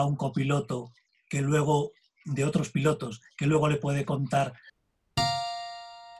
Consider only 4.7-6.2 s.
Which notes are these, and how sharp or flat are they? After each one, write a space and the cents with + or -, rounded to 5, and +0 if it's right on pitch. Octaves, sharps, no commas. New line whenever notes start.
F5 +0 A#5 +0 D6 +0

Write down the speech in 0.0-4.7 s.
a un copiloto que luego de otros pilotos que luego le puede contar